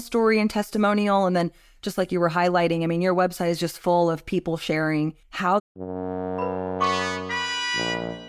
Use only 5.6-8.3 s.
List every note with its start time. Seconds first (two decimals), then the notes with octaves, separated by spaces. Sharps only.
5.77 F#2
6.38 B4 B5
6.81 B3 C#6 D6
7.29 G4 B4 B5
7.75 A#1